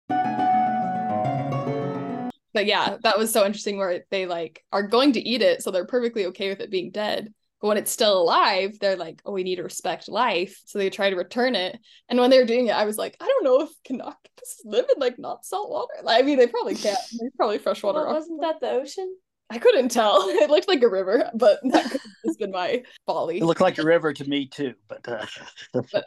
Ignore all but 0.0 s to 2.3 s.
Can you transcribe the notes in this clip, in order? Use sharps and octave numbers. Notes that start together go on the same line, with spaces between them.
D4 F#5
A3 G#5
D4 F#5
A3
A3
F#3
A3
G#2
C#3 F5
C#3
C#3 C#5
C#3 A4
F#3
C#3
B3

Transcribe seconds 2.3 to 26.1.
but yeah, that was so interesting where they like are going to eat it, so they're perfectly okay with it being dead. But when it's still alive, they're like, "Oh, we need to respect life," so they try to return it. And when they were doing it, I was like, "I don't know if can octopuses live in like not salt water. Like, I mean, they probably can't. They're probably freshwater. Well, wasn't that the ocean? I couldn't tell. It looked like a river, but that could have been my folly. It looked like a river to me too, but, uh, but